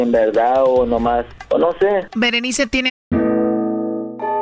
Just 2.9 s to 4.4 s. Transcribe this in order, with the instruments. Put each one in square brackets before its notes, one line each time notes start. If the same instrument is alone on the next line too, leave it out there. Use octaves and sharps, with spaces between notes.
[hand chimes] A3 C#4 E4 A4 D#5 [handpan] B3
[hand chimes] G#4 D#5 A5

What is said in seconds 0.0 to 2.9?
en verdad o nomás, o no sé. ¿Berenice tiene